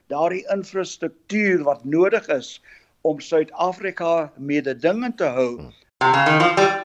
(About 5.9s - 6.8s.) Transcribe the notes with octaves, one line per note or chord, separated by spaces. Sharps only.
C3
C#3
D#3
F3
G3